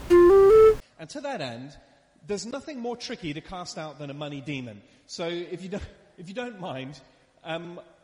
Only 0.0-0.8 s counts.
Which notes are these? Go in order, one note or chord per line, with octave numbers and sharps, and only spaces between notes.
F4
G4
A4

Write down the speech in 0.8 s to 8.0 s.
And to that end, there's nothing more tricky to cast out than a money demon. So if you don't, if you don't mind, um,